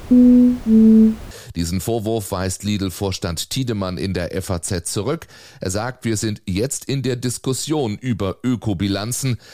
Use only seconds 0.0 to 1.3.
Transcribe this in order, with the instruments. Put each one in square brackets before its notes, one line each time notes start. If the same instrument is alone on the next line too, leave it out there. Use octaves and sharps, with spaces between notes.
[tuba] B3
A3